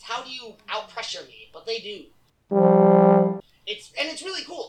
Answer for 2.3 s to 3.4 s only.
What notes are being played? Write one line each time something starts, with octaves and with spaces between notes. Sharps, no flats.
F3 G3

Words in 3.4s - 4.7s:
It's and it's really cool.